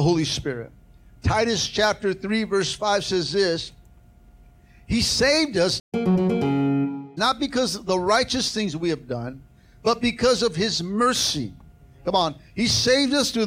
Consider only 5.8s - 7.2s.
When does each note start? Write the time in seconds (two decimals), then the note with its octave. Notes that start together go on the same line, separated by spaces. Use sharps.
5.94 A#3
6.06 F#3
6.17 F#3
6.29 A#3
6.41 C#3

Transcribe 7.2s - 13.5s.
not because of the righteous things we have done, but because of His mercy Come on. He saved us through